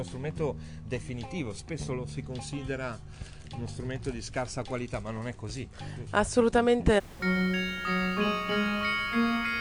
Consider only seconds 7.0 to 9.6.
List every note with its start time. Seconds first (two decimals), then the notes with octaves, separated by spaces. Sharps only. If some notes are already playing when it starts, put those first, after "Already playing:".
7.21 F#3 F6 A#6 C#7
7.53 G#6 C#7 F7
7.85 F#3 D#6 A#6 C#7
8.17 G#3 C#6 G#6 D#7 F#7
8.49 G#3 F6 A#6 C#7 F#7
8.81 C#6 F6 A#6 C#7
9.12 A#3 C#6 G#6 C7
9.45 F6 C7 D#7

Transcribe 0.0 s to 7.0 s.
strumento definitivo, spesso lo si considera uno strumento di scarsa qualità, ma non è così. Assolutamente